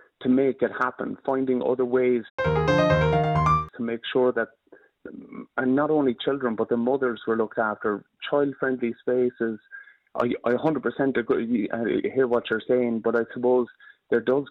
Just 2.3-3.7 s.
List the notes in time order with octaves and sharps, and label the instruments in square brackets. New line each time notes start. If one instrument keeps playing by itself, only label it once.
[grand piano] C5
D#2 A#4
G#4
D3 F3 C5
D#5
D#2 C5
A#4
D#3 F5
F5
D#2 C6
D6